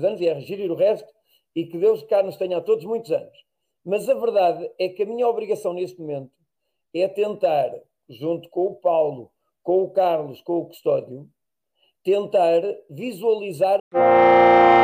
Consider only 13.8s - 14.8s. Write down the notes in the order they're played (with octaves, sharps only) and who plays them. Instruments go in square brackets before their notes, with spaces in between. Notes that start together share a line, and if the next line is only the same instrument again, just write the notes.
[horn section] A#2 F3 C4